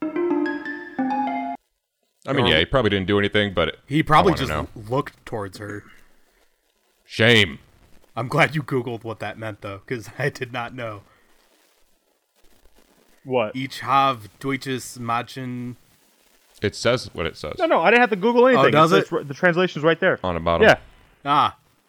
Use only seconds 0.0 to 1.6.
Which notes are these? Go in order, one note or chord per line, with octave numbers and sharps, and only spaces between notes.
D#4
F4
D4
G#6
A6
C4
G#5
F5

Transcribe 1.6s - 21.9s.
I mean, yeah, he probably didn't do anything, but He probably just know. looked towards her. Shame. I'm glad you googled what that meant though, because I did not know. What? Ich have deutsches Mädchen. It says what it says No, no, I didn't have to Google anything. does It's- it? The translation's right there. on the bottom. Yeah. Ah,